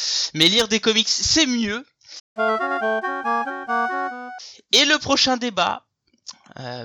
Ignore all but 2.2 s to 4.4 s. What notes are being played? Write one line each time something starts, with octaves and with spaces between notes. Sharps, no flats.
A3 F5
E5
C#4 F#4 F5
F5
A3 G5
C#4 F#4 G5
A#3 G#5
C#4 F#4 G5
A#3 F#5
C#4 F#4
B3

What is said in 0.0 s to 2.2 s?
Mais lire des comics, c'est mieux.